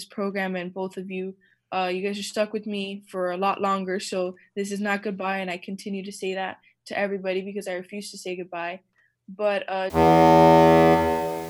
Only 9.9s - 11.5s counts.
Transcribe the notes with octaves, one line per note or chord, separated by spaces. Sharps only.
E2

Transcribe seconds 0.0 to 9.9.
program and both of you, uh, you guys are stuck with me for a lot longer. So this is not goodbye, and I continue to say that to everybody because I refuse to say goodbye. But uh,